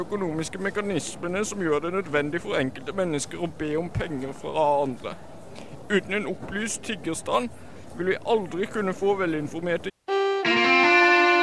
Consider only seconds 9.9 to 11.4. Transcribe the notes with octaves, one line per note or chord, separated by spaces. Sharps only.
G4
A#3 F4
A#3
C4
D4